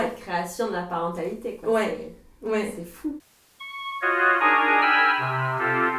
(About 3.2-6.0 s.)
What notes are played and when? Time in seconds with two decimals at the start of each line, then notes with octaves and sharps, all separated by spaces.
3.60 C#6
4.02 F4 F#4 C#5 D#5
4.40 D4 D#4 G#4 A#4 G#5 A#5
4.82 G5 G#5 B5 E6 F6
5.19 C3
5.58 C4 F4 G4 A4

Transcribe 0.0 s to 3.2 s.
cette création de la parentalité. Quoi. Ouais. C'est- Ouais, C'est fou.